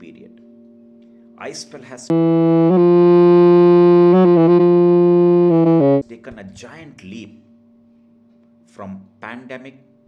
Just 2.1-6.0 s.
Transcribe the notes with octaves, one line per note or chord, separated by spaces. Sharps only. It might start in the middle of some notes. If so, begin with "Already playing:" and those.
Already playing: E3
F#3
F3
F#3
F3
E3
F3
F3
E3
E3
C#3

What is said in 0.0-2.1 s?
period. iSpell has